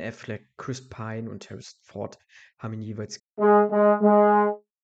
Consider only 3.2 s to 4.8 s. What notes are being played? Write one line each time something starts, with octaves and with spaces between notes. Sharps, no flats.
G#3
G#3
G#3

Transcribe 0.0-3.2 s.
Affleck, Chris Pine und Harrison Ford haben ihn jeweils